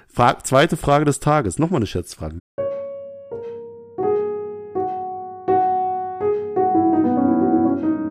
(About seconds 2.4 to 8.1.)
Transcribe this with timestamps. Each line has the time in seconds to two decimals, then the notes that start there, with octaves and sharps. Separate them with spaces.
2.58 C#5
3.31 A#4
3.98 F#4
4.03 G#4
4.75 F#4
5.48 F#4
6.21 G#4
6.56 F#4
6.75 E4
6.93 D#4
7.04 B3
7.17 C#4
7.28 E4
7.41 F#4
7.53 E4
7.65 C#4
7.83 D#4